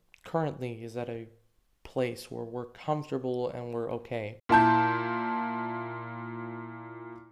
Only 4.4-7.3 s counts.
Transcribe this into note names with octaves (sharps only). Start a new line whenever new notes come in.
A#2 E4 A5 G6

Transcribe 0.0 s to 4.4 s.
currently is at a place where we're comfortable and we're okay.